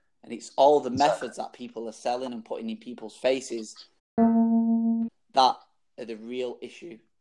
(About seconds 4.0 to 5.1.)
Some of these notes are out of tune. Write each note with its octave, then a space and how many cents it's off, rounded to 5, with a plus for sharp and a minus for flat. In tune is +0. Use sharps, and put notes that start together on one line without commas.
A#3 -35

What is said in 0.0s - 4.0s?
and it's all the methods that people are selling and putting in people's faces